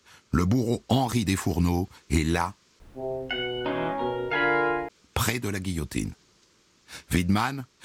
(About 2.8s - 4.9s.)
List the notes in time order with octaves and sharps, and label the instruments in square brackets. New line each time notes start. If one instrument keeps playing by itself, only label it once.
[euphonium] C3
[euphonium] B2 [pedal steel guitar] F#5
[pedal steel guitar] E3 G#3 D#4 [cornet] C#4
[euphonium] B2 [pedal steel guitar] A#4
[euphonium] D3 [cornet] F4 [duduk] A#4 [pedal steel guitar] F5 G#5 B5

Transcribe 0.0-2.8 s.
le bourreau Henri Desfourneaux est là,